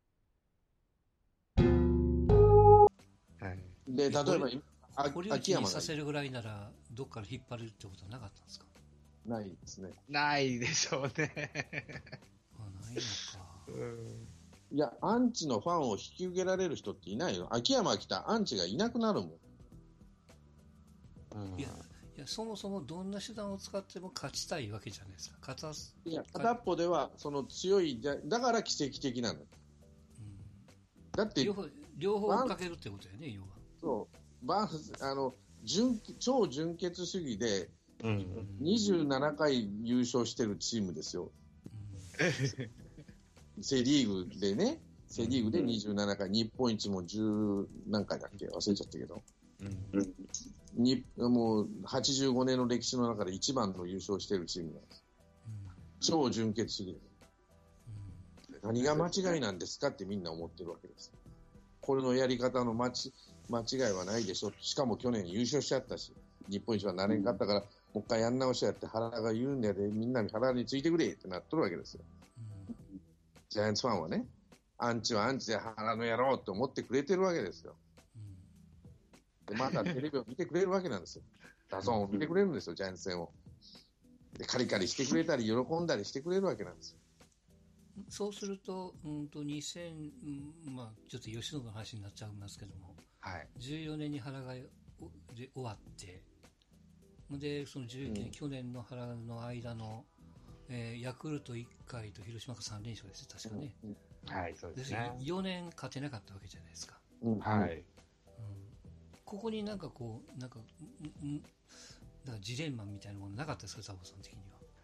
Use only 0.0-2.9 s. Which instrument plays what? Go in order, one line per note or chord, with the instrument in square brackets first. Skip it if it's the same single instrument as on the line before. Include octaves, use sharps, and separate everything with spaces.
[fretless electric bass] D2 B2 F3
[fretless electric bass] G#1 [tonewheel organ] G#4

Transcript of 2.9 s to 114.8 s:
はい。う。で、例えば、あ秋山させるぐらいならどっから引っ張れるってことはなかったんですか？ないですね。ないでしょうね。あないのかいや、アンチのファンを引き受けられる人っていないよ。秋山来たアンチがいなくなるもん。うんいやいやそもそもどんな手段を使っても勝ちたいわけじゃないですか勝たす、いや、片っぽでは、その強いじゃ、だから奇跡的なの。うんだって両、方両方かけるってことやね要は、そう、バンあの、準、超純潔主義で、うん。27回優勝してるチームですよ。セリーグでね、セリーグで27回、日本一も10何回だっけ？忘れちゃったけど。うん。にもう85年の歴史の中で一番の優勝してるチームなんです。うん超純潔主義で。うん何が間違いなんですかってみんな思ってるわけです。これのやり方の間違いはないでしょ。しかも去年優勝しちゃったし、日本一はなれんかったから、もう一回やん直しやって原が言うんだよで、みんなに原についてくれってなっとるわけですよ。うんジャイアンツファンはね、アンチはアンチで原の野郎って思ってくれてるわけですよ。うんで、またテレビを見てくれるわけなんですよ。DAZN を見てくれるんですよ、ジャイアンツ戦を。で、カリカリしてくれたり、喜んだりしてくれるわけなんですよ。そうすると、うんと2000、うんまあ、ちょっと吉野の話になっちゃいますけども、はい。14年に原が おで終わって、で、その14年、うん去年の原の間の、えーヤクルト1回と広島が3連勝です、確かね。はい、そうでですね。4年勝てなかったわけじゃないですか。うんはい。ここになんかこう、なんか、んんなんかジレンマみたいなものなかったですか、ザボさん的には。